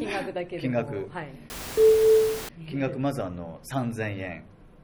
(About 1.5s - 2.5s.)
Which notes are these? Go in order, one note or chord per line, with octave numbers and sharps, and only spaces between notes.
A4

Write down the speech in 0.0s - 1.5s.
金額だけで金も額、はい。